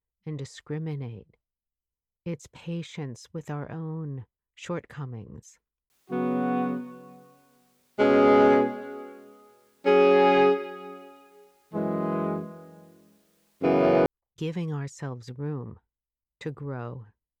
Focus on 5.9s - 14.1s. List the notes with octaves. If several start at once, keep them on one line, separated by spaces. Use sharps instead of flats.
C#3 F#3 B3 F#4
B2 G#3 C#4 G#4
F#3 C#4 G#4
F#2 E3 G#3
F#2 C#3 E3 B3